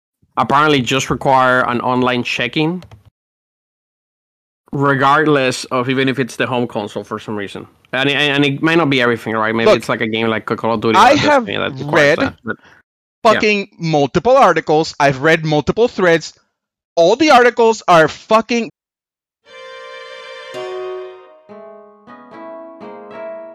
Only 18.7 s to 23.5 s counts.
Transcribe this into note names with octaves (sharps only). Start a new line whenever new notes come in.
A#4 C5 D5 G6 A6
D#4 F#4
G#3 A3
B3 C#4 D#5
A3 C#4 E4
G#3 A#3 G#4 C5
E4 A#4 C#5 E5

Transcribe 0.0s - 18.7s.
apparently just require an online checking, regardless of even if it's the home console for some reason. And, it- and it might not be everything, right? Maybe Look, it's like a game like Call of Duty. I have Destiny that requires read that, but- fucking multiple articles. I've read multiple threads. All the articles are fucking.